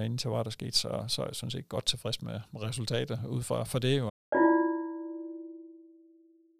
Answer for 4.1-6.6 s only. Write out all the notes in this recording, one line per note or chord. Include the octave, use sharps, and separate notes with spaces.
E4 F4 D5